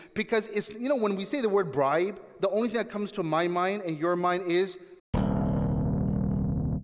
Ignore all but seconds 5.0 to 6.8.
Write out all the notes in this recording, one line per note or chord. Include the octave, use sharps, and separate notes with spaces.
D#1 C2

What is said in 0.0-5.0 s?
because it's, you know, when we say the word bribe, the only thing that comes to my mind and your mind is